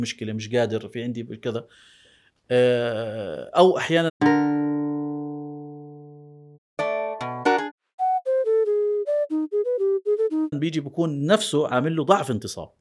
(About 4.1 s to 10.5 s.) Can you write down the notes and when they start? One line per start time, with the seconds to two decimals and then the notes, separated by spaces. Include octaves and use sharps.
4.21 D3 A#4
6.79 A3 D5
7.21 B2
7.45 D4 F#4 A#4
7.58 G#4
7.99 F#5
8.26 C5
8.45 A4
8.66 G#4
9.06 D5
9.30 D#4
9.52 G#4
9.65 B4
9.79 G4
10.06 G#4
10.18 A4
10.31 D#4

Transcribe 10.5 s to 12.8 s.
بيجي بكون نفسه عامل له ضعف انتصاب